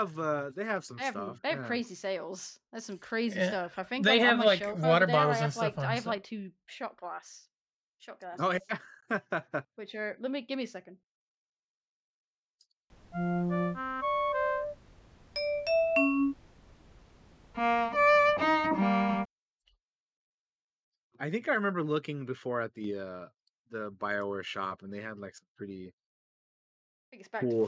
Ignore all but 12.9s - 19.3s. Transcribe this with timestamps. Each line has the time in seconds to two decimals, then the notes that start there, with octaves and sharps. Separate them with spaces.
13.14 F3 F5
13.51 D5
13.76 C4
14.02 D5 C#6
14.34 C5
15.36 D5
15.67 E5
15.96 C#4
17.57 A#3
17.96 D5
18.40 D#4
18.75 G3 A#3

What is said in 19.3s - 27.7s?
I think I remember looking before at the uh the Bioware shop and they had like some pretty I think it's back Cool to